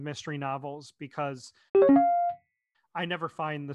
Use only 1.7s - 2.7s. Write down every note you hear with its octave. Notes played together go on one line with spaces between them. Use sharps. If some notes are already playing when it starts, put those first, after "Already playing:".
G4
C#5
C#4
F5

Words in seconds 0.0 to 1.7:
mystery novels because